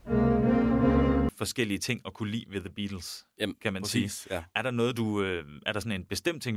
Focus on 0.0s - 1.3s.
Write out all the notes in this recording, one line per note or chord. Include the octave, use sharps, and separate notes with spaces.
C#2 C3 G#3 A#3
A#1 A#2 A#3 C4
C#2 C#3 A#3 C4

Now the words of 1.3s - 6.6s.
forskellige ting at kunne lide ved The Beatles, Jamen, kan man præcis, sige. Ja. Er der noget, du... Øh, er der sådan en bestemt ting